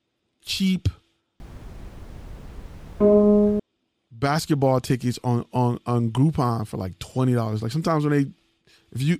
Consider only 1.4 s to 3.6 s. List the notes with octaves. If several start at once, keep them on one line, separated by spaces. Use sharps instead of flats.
G#3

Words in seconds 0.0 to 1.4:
cheap